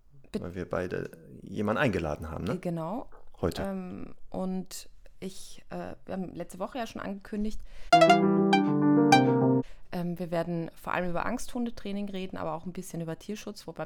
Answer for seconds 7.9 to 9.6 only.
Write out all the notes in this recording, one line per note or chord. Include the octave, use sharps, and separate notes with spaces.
E3 F5
E5
G3 F5
G3
G3
D4 G5
D3
D4
A#3
C3 G5
A#3
C3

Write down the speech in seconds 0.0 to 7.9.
Weil wir beide jemanden eingeladen haben, ne? Genau. Heute. Ähm, und ich, äh, wir haben letzte Woche ja schon angekündigt,